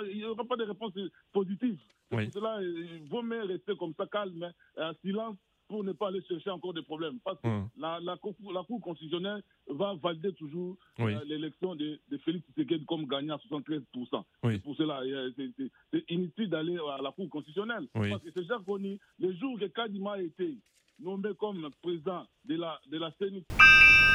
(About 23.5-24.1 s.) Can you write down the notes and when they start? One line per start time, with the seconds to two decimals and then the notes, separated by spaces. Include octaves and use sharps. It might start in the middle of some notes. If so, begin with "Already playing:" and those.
23.59 D#6 G6 D7 E7
23.81 D7 E7